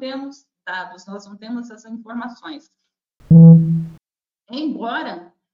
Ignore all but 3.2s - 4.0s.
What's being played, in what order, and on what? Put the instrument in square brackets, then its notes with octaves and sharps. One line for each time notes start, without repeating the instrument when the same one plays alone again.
[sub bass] E3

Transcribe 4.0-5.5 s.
Embora